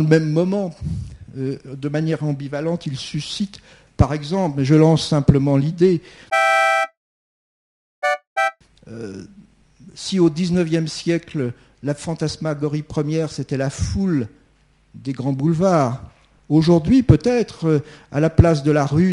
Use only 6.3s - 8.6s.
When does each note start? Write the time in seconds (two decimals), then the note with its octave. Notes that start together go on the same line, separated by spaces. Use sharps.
6.32 E5 G5
8.03 D5 F#5
8.37 E5 G5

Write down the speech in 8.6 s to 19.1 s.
euh, si au XIXe siècle, la fantasmagorie première, c'était la foule des grands boulevards, aujourd'hui, peut-être, euh, à la place de la rue,